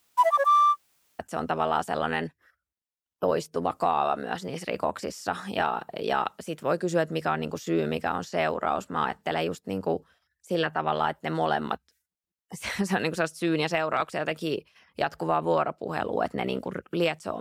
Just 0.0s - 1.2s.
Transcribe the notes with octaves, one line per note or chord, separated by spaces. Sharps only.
B5
E5
D6
C#5
D6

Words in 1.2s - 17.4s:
että se on tavallaan sellainen toistuva kaava myös niissä rikoksissa. Ja, ja sitten voi kysyä, että mikä on niin kuin syy, mikä on seuraus. Mä ajattelen just niin kuin sillä tavalla, että ne molemmat, se on niin kuin syyn ja seurauksia jotenkin jatkuvaa vuoropuhelua, että ne niin kuin lietsoo